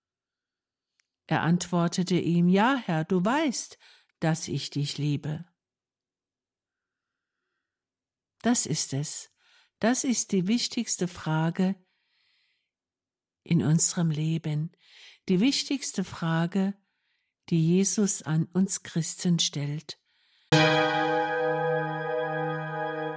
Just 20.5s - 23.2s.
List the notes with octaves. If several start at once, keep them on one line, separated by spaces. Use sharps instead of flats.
D#3 B4 D#5 G5 G#5 G#6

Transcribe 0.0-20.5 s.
Er antwortete ihm, Ja, Herr, du weißt, dass ich dich liebe. Das ist es. Das ist die wichtigste Frage in unserem Leben. Die wichtigste Frage, die Jesus an uns Christen stellt.